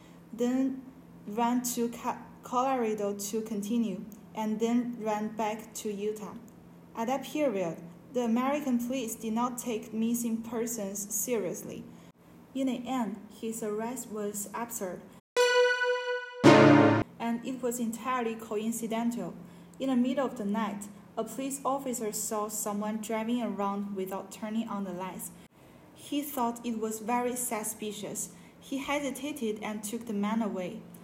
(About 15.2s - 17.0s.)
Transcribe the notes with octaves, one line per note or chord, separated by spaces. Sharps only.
B4 F#6
A2 C#3 D4 D#4 F4